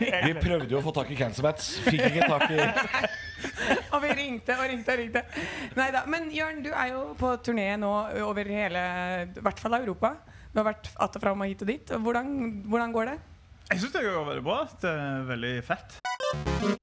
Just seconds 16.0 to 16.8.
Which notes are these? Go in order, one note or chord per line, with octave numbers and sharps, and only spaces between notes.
F#5 B5
C5 D5
D2
C#2 C#3 F3
G3 G#3 A#3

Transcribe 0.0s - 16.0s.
Vi prøvde jo å få tak i Cancer Bats, fikk ikke tak i Og vi ringte og ringte og ringte. Neida, Men Jørn, du er jo på turné nå over hele I hvert fall Europa. Du har vært att og fram og hit og dit. Hvordan, hvordan går det? Jeg syns det går veldig bra. Det er veldig fett.